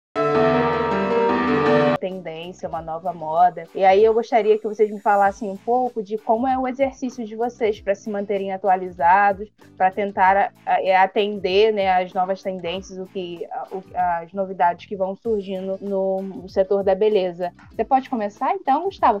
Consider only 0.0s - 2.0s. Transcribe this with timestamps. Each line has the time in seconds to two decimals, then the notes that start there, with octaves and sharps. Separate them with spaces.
0.16 D3 E5
0.35 E2
0.54 A#3
0.73 A#3
0.91 G3
1.10 A#3
1.29 E2
1.47 D3
1.66 E2 D5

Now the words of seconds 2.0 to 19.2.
tendência, uma nova moda. E aí eu gostaria que vocês me falassem um pouco de como é o exercício de vocês para se manterem atualizados, para tentar é, atender, né, as novas tendências, o que, as novidades que vão surgindo no, setor da beleza. Você pode pode começar então, Gustavo,